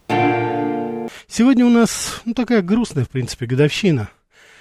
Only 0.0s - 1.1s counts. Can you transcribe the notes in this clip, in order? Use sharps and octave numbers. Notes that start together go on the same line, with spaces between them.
A#2 D3 F5 G5